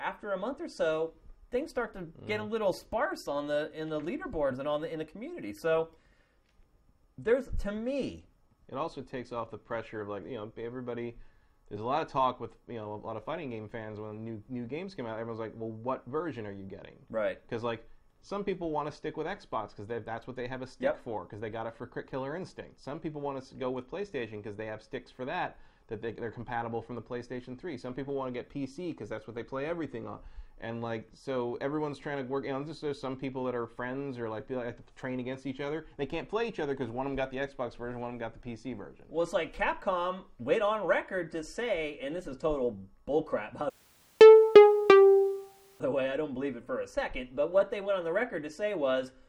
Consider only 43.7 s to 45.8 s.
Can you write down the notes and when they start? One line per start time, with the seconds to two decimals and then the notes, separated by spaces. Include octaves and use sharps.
44.21 A4
44.56 G#4
44.90 G4